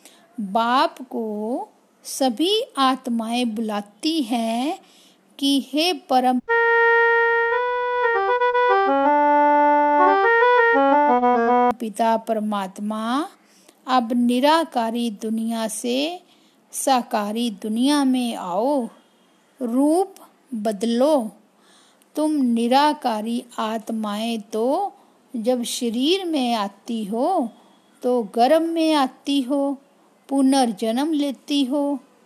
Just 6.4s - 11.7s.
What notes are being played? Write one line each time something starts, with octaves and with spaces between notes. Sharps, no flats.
A#4
B4
A#4
G4
B4
B4
B4
G4
C#4
D4
F#4
G4
A#4
B4
A#4
C#4
D4
B3
B3
A#3
B3